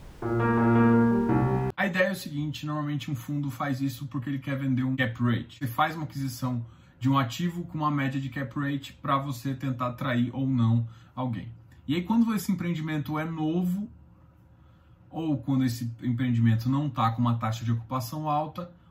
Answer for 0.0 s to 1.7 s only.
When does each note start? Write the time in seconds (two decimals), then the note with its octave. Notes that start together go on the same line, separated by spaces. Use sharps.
0.22 A#2
0.40 A#3
0.57 A#2
0.75 A#3
0.93 A#3
1.11 G3
1.29 C2
1.46 G3